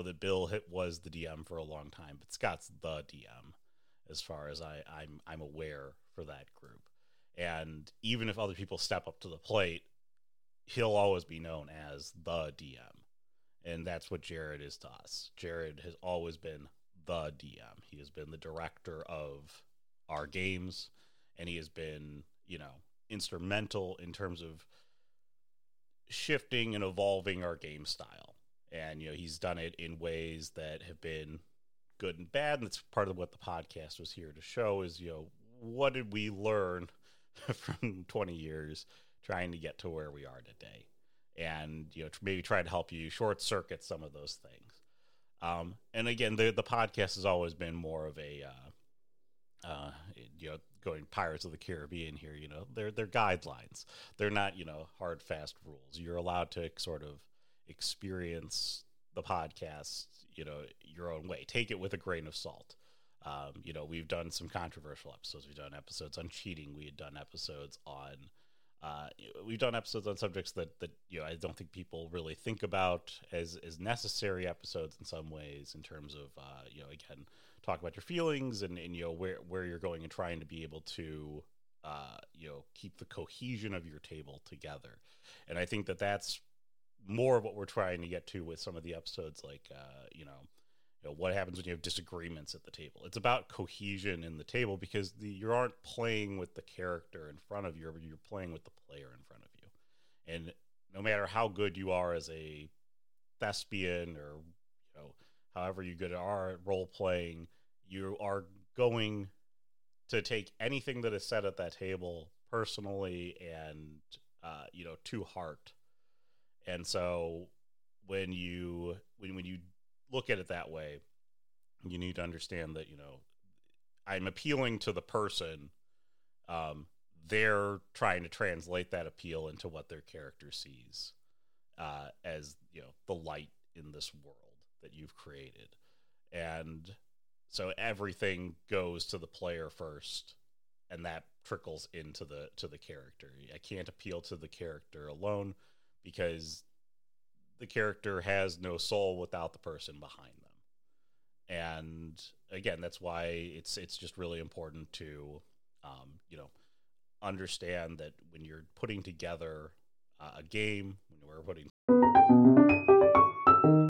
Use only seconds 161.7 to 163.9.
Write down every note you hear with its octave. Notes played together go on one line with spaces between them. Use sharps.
B3
A#5
G5
B2
C3
D4
D#7
G4
D5
C#6
E6
D#3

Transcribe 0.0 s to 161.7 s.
that Bill was the DM for a long time, but Scott's the DM as far as I, I'm I'm aware for that group. And even if other people step up to the plate, he'll always be known as the DM. And that's what Jared is to us. Jared has always been the DM. He has been the director of our games and he has been, you know, instrumental in terms of shifting and evolving our game style. And you know, he's done it in ways that have been good and bad, and that's part of what the podcast was here to show is, you know, what did we learn from 20 years trying to get to where we are today? And you know, maybe try to help you short circuit some of those things. Um, and again, the the podcast has always been more of a uh, uh, you know, going Pirates of the Caribbean here, you know, they're they're guidelines. They're not, you know, hard fast rules. You're allowed to sort of experience the podcast, you know, your own way. Take it with a grain of salt. Um, you know, we've done some controversial episodes. We've done episodes on cheating. We had done episodes on uh, we've done episodes on subjects that that you know I don't think people really think about as as necessary episodes in some ways in terms of uh, you know again talk about your feelings and, and you know where where you're going and trying to be able to uh, you know keep the cohesion of your table together, and I think that that's more of what we're trying to get to with some of the episodes like uh, you know you know, what happens when you have disagreements at the table. It's about cohesion in the table because the, you aren't playing with the character in front of you, you're playing with the player in front of you. And no matter how good you are as a thespian or you know however you good are at role playing, you are going to take anything that is said at that table personally and uh, you know to heart. And so when you when when you look at it that way, you need to understand that, you know, I'm appealing to the person. Um, they're trying to translate that appeal into what their character sees uh, as you know the light in this world that you've created, and so everything goes to the player first, and that trickles into the to the character. I can't appeal to the character alone because the character has no soul without the person behind them. And again, that's why it's it's just really important to um, you know understand that when you're putting together uh, a game, when we're putting